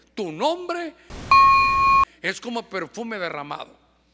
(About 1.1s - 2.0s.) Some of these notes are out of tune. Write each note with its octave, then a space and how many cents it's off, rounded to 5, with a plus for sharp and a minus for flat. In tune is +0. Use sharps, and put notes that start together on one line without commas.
C#6 -30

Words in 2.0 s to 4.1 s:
es como perfume derramado.